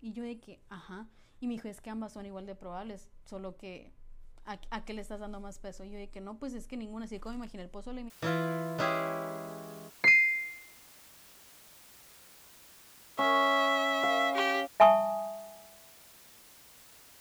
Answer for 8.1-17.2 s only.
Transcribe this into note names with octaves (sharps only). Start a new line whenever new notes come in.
E3 E4 F4
G#3 C#4 E4 G4 G#4
C7 D#7
C#4 E5
F5
G4
E5 G#5 A5 C#6 D#6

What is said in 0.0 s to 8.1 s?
Y yo de que, ajá, y me dijo, es que ambas son igual de probables, solo que ¿A, ¿a, qué le estás dando más peso? Y yo de que no, pues es que ninguna, así como imaginé el pozole, me